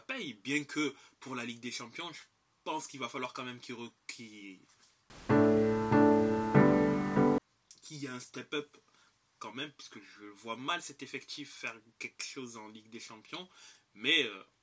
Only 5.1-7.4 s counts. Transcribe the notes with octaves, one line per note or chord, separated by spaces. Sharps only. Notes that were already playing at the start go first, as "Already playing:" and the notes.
A2 A3 D4
A2 A3 D4
D2 D3 G3 B3
D3 G3 B3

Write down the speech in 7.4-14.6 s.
y ait un step-up quand même, puisque je vois mal cet effectif faire quelque chose en Ligue des Champions. Mais euh,